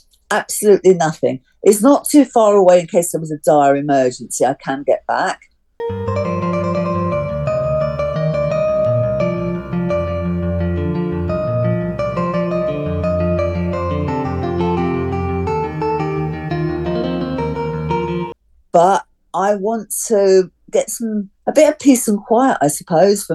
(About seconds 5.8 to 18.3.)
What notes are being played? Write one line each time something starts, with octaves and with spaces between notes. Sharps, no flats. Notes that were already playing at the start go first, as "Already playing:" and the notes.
Already playing: A#4
G2
G2 C5
D5
F3 C5
F3 C5
D5
G2 C5
F3 D5
C5
G2
D2 D5
D2
C3 D#5
D2
D2 D5
D2 D5
D#3 D#5
D2 D5
C2 D#5
C2
A#2
C2
F3 D5
C2
C2
F3
F2 D5
F3
F2
F2
F3
D3
F3
F2
C2 D#5
A#2
F3
C2
C2 D5
F3 C5
F3 D5
C2 D#5
D3
F2
F2 D#5
F3
F2 D5
F3
F2 C5
D3
C3 A4
F2 G4
F2 F4
F3 A4
C3 G4
F2
F2 G4
F2
D#2 A4
D#3
D#2 A4
D#3 G4
D#2
D#3
D#3 F4
D#2
F3 D#4
A#3
F3 C4
D#2 C4
D#2 A#4
D#2 A#4
D#2
F3 A#4
F3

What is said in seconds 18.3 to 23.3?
but I want to get some a bit of peace and quiet, I suppose, for